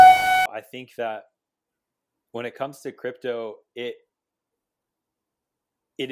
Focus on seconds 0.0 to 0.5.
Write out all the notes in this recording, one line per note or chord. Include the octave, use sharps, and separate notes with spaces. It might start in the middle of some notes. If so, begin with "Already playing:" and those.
Already playing: F#5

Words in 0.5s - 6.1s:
I think that when it comes to crypto, it it